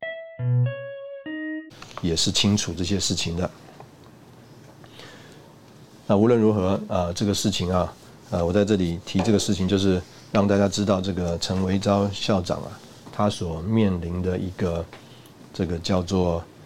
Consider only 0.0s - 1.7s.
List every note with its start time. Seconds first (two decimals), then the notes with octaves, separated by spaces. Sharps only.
0.03 E5
0.39 B2
0.66 C#5
1.26 D#4